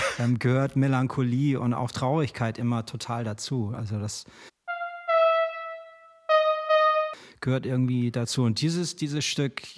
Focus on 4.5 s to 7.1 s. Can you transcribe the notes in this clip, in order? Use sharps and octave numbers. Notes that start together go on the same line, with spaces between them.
F5
E5
D#5
D#5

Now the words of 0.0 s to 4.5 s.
ähm, gehört Melancholie und auch Traurigkeit immer total dazu. Also das